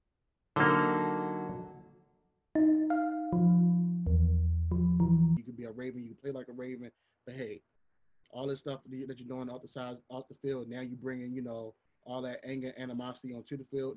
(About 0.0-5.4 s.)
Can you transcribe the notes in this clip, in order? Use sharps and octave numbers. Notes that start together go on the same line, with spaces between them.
D3 F#3 A#3 D#4 A4
D#4
F5
F3
E2
F3
E3